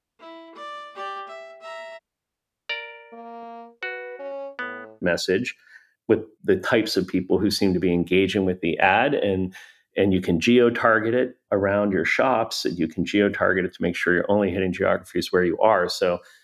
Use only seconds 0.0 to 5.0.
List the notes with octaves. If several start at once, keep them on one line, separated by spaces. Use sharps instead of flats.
E4
D5
G4 D5
E5
E5 A#5
A#4 D5 A#5
A#3
F#4 B4
C#4
A2 B3